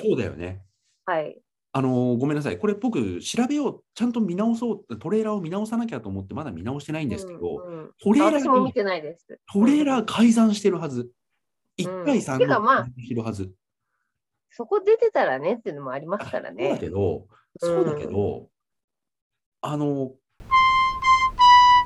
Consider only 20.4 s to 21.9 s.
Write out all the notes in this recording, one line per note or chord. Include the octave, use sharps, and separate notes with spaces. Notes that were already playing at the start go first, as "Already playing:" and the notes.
C6
C6
B5